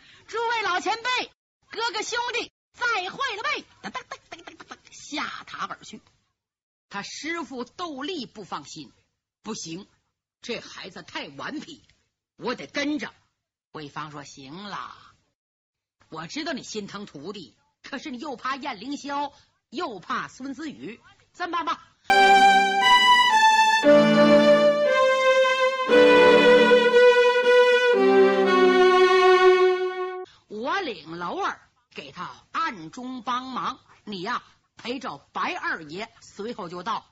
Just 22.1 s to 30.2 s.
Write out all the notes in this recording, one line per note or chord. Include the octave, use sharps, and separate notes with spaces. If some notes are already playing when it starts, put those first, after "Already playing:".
Already playing: G3 C4 G5
B5
A5
E3 A3 D4 D5
C5
D3 F#3 A3 D4 B4
B4
B4
G3 C4 G4
F#4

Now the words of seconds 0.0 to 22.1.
诸位老前辈，哥哥兄弟，再会了呗！哒哒哒哒哒哒，下塔而去。他师傅窦立不放心，不行，这孩子太顽皮，我得跟着。魏芳说：“行了，我知道你心疼徒弟，可是你又怕燕凌霄，又怕孙子宇，这么办吧？